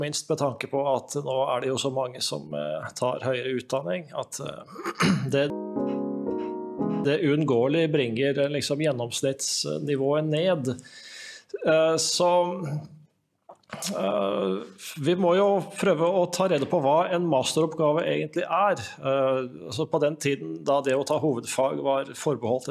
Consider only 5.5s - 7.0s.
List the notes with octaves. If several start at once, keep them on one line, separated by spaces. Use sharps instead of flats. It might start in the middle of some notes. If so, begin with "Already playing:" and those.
Already playing: G#3 D#4 F#4 B4
C#3 G#3 B3 F#4 C#5
A#3 D#4 F#4 A#4
C#3 E3 G#3 B3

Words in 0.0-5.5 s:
minst med tanke på at nå er det jo så mange som eh, tar høyere utdanning. At det,